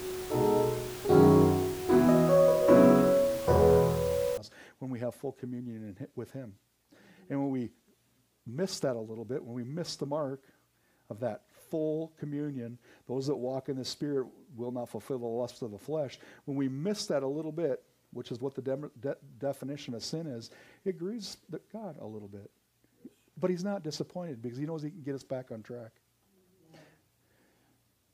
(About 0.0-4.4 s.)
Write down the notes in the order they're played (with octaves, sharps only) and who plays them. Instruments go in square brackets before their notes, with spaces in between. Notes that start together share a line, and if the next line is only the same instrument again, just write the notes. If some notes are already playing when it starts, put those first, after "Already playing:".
Already playing: [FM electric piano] F#4
[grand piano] B2 G#3 D#4 A4
[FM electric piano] G#4
[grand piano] F#2 D#3 G#3 C#4 E4 [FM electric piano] F#4
[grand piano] E3 B3 E4 [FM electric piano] F#4
[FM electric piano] D#5
C#5
B4
[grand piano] C#3 F#3 B3 E4 [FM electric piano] C#5
[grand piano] E2 B2 G#3 [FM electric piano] B4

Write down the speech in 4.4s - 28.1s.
us when we have full communion in, with Him. And when we miss that a little bit, when we miss the mark of that full communion, those that walk in the Spirit will not fulfill the lusts of the flesh. When we miss that a little bit, which is what the de- de- definition of sin is, it grieves God a little bit. But He's not disappointed because He knows He can get us back on track.